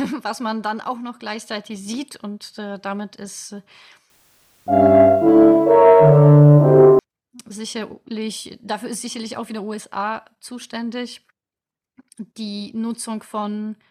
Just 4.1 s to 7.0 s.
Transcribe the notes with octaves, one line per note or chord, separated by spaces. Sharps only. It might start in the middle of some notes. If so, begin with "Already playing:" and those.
G2 C#4 E5 F5
D3 A3 E4
A#4 C#5 E5
D3
C4 D#4 E4 F#4 G4